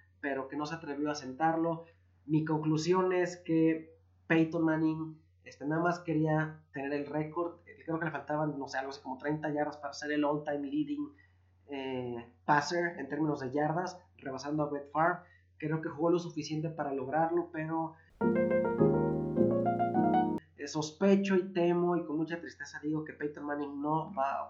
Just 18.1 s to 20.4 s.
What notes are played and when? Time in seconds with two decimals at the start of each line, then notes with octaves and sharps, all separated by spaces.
18.21 G#2 A#4
18.23 F3 A#3
18.35 C5
18.51 C5
18.64 A#4
18.78 D#2 D#3 G#3 C#4 F4 G#4
18.94 A#4
19.36 A#2 F3 G#3 C4 F4 C5
19.51 C#5
19.66 F5
19.79 F5
19.94 G#2 F3 A#3 D#4 F#5
20.04 F5
20.14 F#5